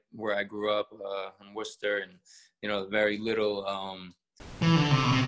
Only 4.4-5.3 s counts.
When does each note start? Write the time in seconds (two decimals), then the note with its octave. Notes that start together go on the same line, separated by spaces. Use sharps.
4.62 E3
4.76 D3
4.91 C3
5.04 B2
5.12 C3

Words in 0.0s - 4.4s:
Where I grew up uh, in Worcester, and you know, very little um,